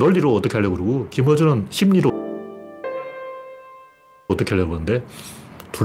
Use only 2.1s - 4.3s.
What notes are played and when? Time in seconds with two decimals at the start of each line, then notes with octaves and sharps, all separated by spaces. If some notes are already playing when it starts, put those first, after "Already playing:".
Already playing: G2 F3 A3 E4 G4 D5
2.84 C5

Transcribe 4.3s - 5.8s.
어떻게 하려고 그러는데 둘